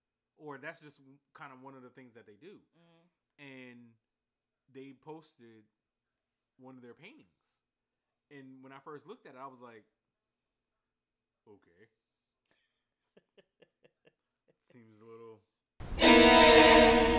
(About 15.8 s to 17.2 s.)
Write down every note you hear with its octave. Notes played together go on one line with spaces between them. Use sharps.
A#3 B3 D#4 E4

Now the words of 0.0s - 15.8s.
or that's just kind of one of the things that they do. Mm. And they posted one of their paintings, and when I first looked at it, I was like, okay, seems a little,